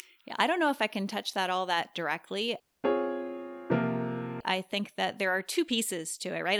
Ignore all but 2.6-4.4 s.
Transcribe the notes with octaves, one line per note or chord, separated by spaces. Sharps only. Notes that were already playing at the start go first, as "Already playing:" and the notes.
C4 F4 G#4 C#5
C3 F3 A#3 F4 A#4